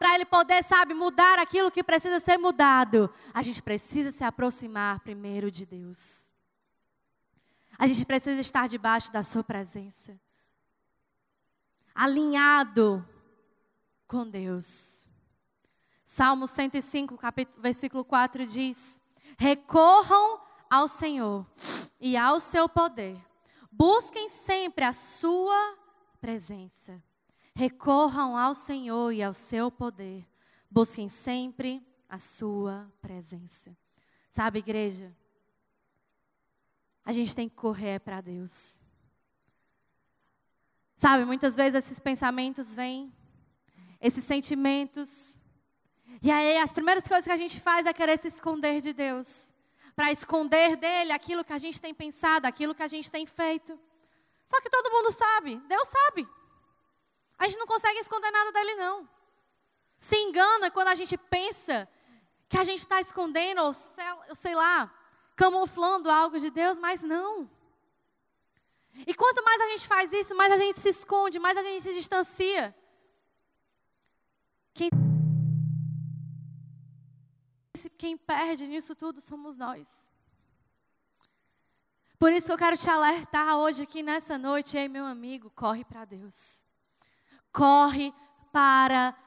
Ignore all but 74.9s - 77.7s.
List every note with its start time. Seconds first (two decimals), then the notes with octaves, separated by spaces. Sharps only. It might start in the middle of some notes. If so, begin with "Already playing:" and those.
74.92 B2 D#3 F#3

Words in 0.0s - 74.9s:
para ele poder, sabe, mudar aquilo que precisa ser mudado. A gente precisa se aproximar primeiro de Deus. A gente precisa estar debaixo da sua presença alinhado com Deus. Salmo 105, capítulo, versículo 4 diz: Recorram ao Senhor e ao seu poder. Busquem sempre a sua presença. Recorram ao Senhor e ao seu poder. Busquem sempre a sua presença. Sabe, igreja? A gente tem que correr para Deus. Sabe, muitas vezes esses pensamentos vêm, esses sentimentos. E aí as primeiras coisas que a gente faz é querer se esconder de Deus. Para esconder dele aquilo que a gente tem pensado, aquilo que a gente tem feito. Só que todo mundo sabe, Deus sabe. A gente não consegue esconder nada dele, não. Se engana quando a gente pensa que a gente está escondendo, ou sei lá, camuflando algo de Deus, mas não. E quanto mais a gente faz isso, mais a gente se esconde, mais a gente se distancia. Quem,